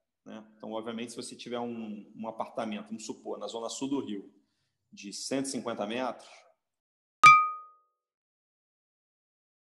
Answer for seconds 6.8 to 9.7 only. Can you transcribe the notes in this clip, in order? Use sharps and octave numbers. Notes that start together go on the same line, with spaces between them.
D#6 D7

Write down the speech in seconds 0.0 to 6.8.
Né? Então, obviamente, se você tiver um, um apartamento, vamos supor, na zona sul do Rio, de 150 metros,